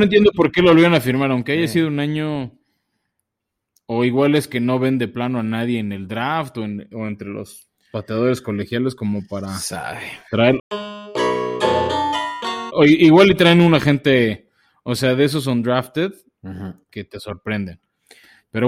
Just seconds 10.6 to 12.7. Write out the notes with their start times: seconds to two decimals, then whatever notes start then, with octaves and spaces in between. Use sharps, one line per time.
10.71 G#3
11.15 B1 D#4 C#5 B5
11.61 F2 B2 G#3 A4 G#5 D#6
11.90 D4 D#4
12.13 D#5 F5 B5
12.42 A#3 F#4 F5